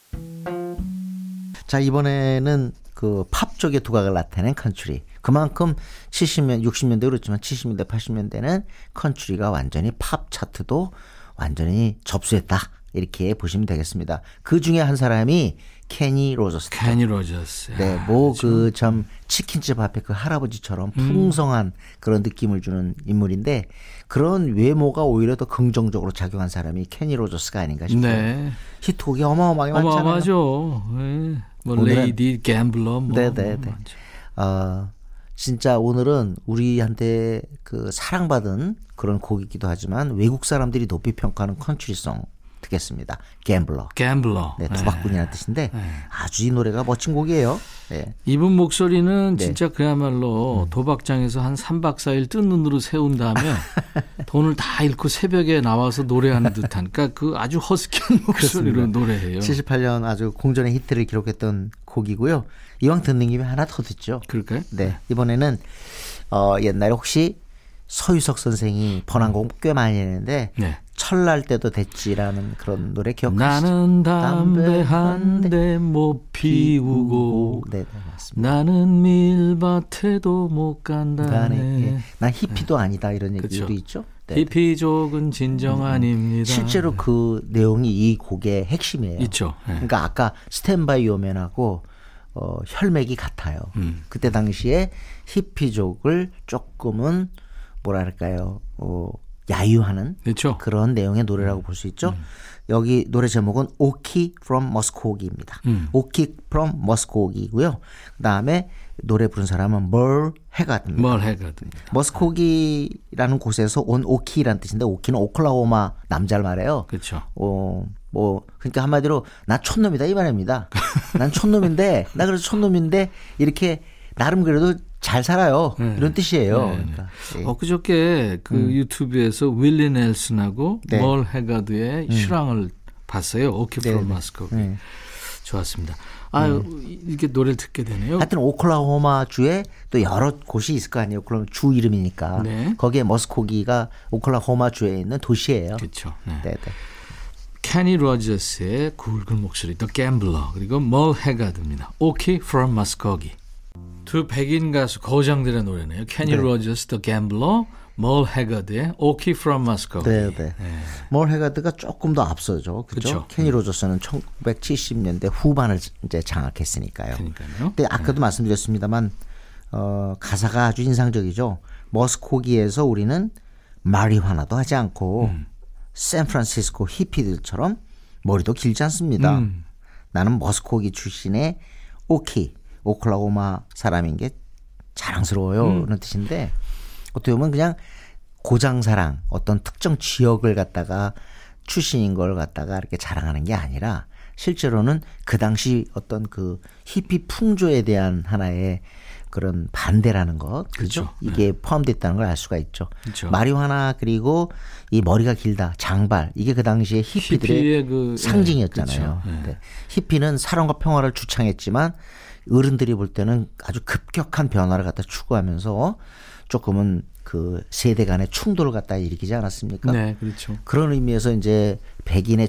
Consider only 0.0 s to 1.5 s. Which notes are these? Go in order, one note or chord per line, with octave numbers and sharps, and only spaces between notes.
E3
F3
F#3